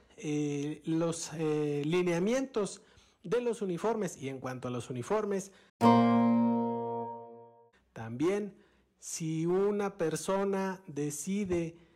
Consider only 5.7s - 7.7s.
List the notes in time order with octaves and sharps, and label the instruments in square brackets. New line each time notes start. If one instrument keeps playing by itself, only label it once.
[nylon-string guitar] A#2 A#3 C5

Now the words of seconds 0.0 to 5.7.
eh, los eh, lineamientos de los uniformes. Y en cuanto a los uniformes,